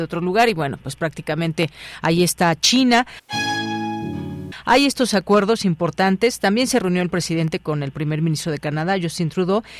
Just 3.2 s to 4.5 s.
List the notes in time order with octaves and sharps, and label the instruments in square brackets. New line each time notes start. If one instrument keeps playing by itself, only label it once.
[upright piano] A2 E3 A3 C#4 E4 [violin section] G#5
[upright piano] F#2 D3 F#3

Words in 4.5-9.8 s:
Hay estos acuerdos importantes. También se reunió el presidente con el primer ministro de Canadá, Justin Trudeau,